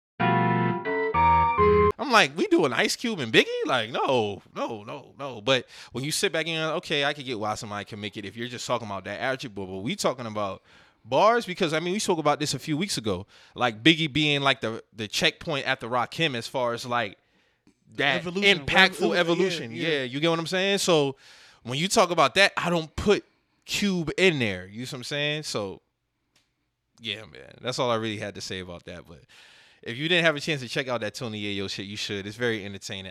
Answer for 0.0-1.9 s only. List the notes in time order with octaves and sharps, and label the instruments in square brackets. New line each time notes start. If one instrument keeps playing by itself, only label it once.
[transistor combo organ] B2 F3 A3 [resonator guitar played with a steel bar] G3 F4 F#4
[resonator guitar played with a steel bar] F#2 [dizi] A4 [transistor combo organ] B5
[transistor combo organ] E2 C#5 [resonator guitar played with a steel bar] B3 [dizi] A#5 [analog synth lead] D6
[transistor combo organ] E2 G2 [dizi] G#4 [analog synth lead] C6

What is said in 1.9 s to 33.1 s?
I'm like, we do an Ice Cube and Biggie? Like, no, no, no, no. But when you sit back and you're like, okay, I can get why somebody can make it if you're just talking about that attribute. But we talking about bars because I mean we spoke about this a few weeks ago. Like Biggie being like the the checkpoint at the Rakim as far as like that Evolution. impactful Yeah, evolution. yeah. yeah, you get what I'm saying? So when you talk about that, I don't put Cube in there. You know what I'm saying? So yeah, man. That's all I really had to say about that. But if you didn't have a chance to check out that Tony Yayo shit, you should. It's very entertaining.